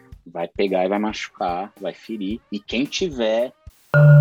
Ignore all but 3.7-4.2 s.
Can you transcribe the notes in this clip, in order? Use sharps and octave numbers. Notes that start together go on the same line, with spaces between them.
D3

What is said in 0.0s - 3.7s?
vai pegar e vai machucar, vai ferir, e quem tiver